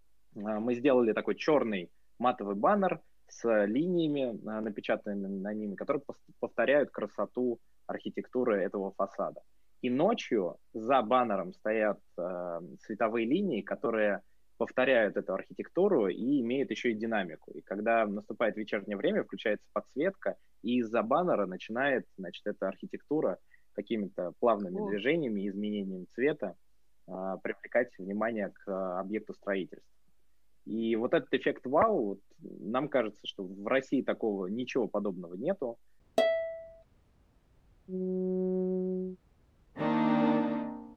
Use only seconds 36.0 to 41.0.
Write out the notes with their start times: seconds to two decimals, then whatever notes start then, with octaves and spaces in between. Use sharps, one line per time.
36.18 E5
37.90 F#3
39.77 D#3 A#3 C4 D4 D#4